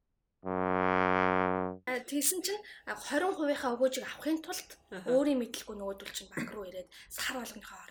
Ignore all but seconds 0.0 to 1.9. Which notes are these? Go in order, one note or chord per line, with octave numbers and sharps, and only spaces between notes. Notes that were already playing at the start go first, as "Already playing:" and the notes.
F#2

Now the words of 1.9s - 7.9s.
тэгсэн чинь 20%-ийнхаа өгөөжийг авахын тулд өөрийн мэдлэхгүй нөгөөдөл чинь банк руу ирээд сар болгоныхаа